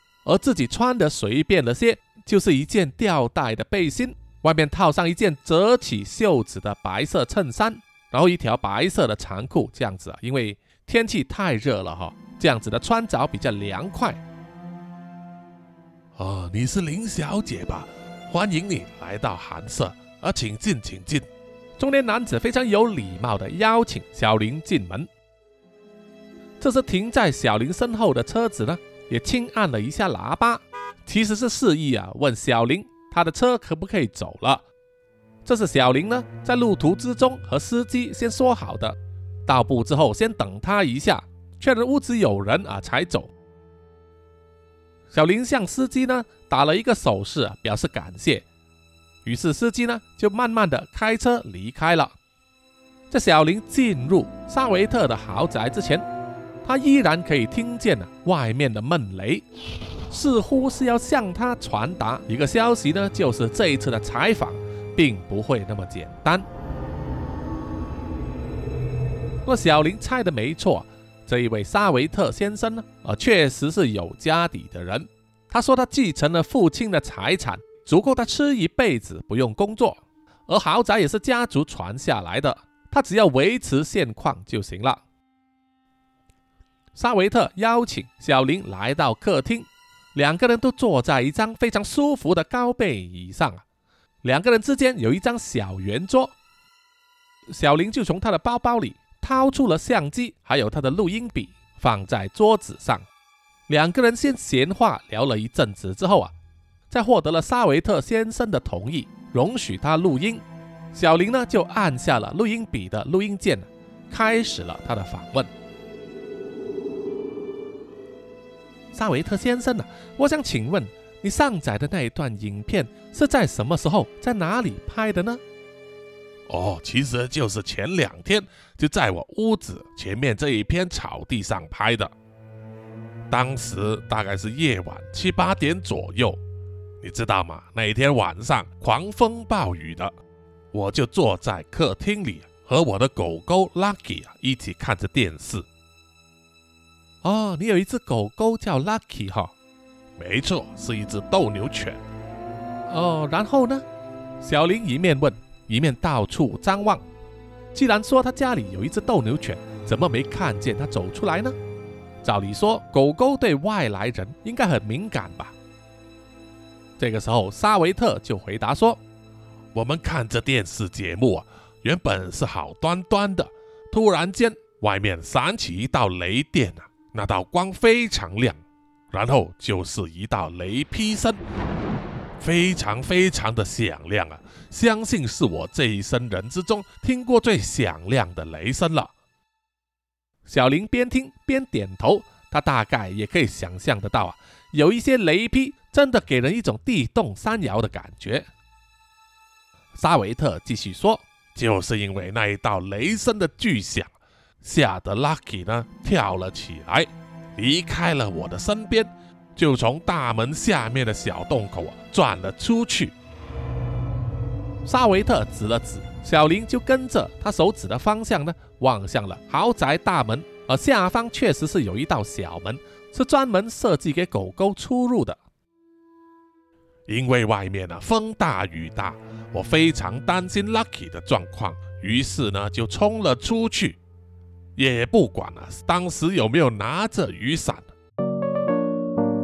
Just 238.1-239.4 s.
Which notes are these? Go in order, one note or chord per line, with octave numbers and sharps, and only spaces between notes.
C#3 F#3 A#3 D5
C#5
D5
F3 A#3 D4 C#5
A2 F#3 A#3 D4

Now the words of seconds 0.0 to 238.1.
而自己穿的随便了些，就是一件吊带的背心，外面套上一件折起袖子的白色衬衫。然后一条白色的长裤，这样子啊，因为天气太热了哈，这样子的穿着比较凉快。哦，你是林小姐吧？欢迎你来到寒舍啊，请进，请进。中年男子非常有礼貌的邀请小林进门。这时停在小林身后的车子呢，也轻按了一下喇叭，其实是示意啊，问小林他的车可不可以走了。这是小林呢，在路途之中和司机先说好的，到步之后先等他一下，确认屋子有人啊才走。小林向司机呢打了一个手势，表示感谢。于是司机呢就慢慢的开车离开了。在小林进入沙维特的豪宅之前，他依然可以听见呢外面的闷雷，似乎是要向他传达一个消息呢，就是这一次的采访。并不会那么简单。若小林猜的没错，这一位沙维特先生呢，啊，确实是有家底的人。他说他继承了父亲的财产，足够他吃一辈子，不用工作。而豪宅也是家族传下来的，他只要维持现况就行了。沙维特邀请小林来到客厅，两个人都坐在一张非常舒服的高背椅上。两个人之间有一张小圆桌，小林就从他的包包里掏出了相机，还有他的录音笔，放在桌子上。两个人先闲话聊了一阵子之后啊，在获得了沙维特先生的同意，容许他录音，小林呢就按下了录音笔的录音键，开始了他的访问。沙维特先生呢，我想请问。你上载的那一段影片是在什么时候、在哪里拍的呢？哦，其实就是前两天就在我屋子前面这一片草地上拍的。当时大概是夜晚七八点左右，你知道吗？那一天晚上狂风暴雨的，我就坐在客厅里，和我的狗狗 Lucky 啊一起看着电视。哦，你有一只狗狗叫 Lucky 哈？没错，是一只斗牛犬。哦，然后呢？小林一面问，一面到处张望。既然说他家里有一只斗牛犬，怎么没看见他走出来呢？照理说，狗狗对外来人应该很敏感吧？这个时候，沙维特就回答说：“我们看着电视节目啊，原本是好端端的，突然间外面闪起一道雷电啊，那道光非常亮，然后就是一道雷劈声。”非常非常的响亮啊！相信是我这一生人之中听过最响亮的雷声了。小林边听边点头，他大概也可以想象得到啊，有一些雷劈真的给人一种地动山摇的感觉。沙维特继续说：“就是因为那一道雷声的巨响，吓得 Lucky 呢跳了起来，离开了我的身边。”就从大门下面的小洞口啊转了出去。沙维特指了指，小林就跟着他手指的方向呢，望向了豪宅大门，而下方确实是有一道小门，是专门设计给狗狗出入的。因为外面呢风大雨大，我非常担心 Lucky 的状况，于是呢就冲了出去，也不管了当时有没有拿着雨伞。